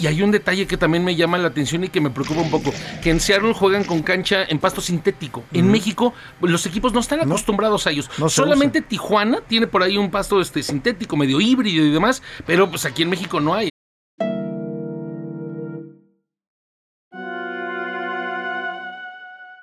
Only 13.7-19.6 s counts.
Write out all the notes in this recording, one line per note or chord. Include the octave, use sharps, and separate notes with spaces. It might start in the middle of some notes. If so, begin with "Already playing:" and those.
D3 E3 G3 A#3 A#4 E5
F#3 B3 F4 F#5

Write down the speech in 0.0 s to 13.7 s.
Y hay un detalle que también me llama la atención y que me preocupa un poco, que en Seattle juegan con cancha en pasto sintético. En. México los equipos no están acostumbrados a ellos. no Solamente Tijuana tiene por ahí un pasto este sintético, medio híbrido y demás, pero pues aquí en México no hay.